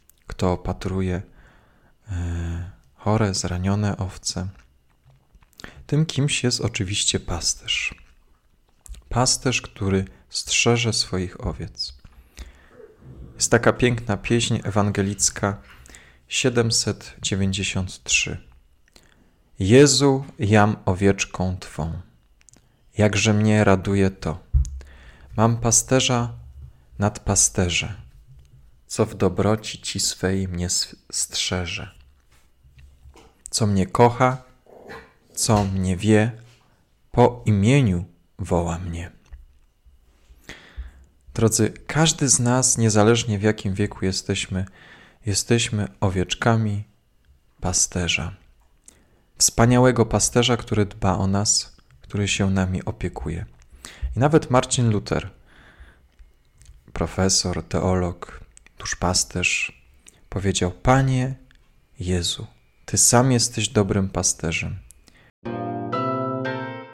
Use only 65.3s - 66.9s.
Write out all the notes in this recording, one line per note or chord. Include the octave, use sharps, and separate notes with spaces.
G2 A#2 F3
C3 B4 E5 E6 F6
C4 A4 A#4 C5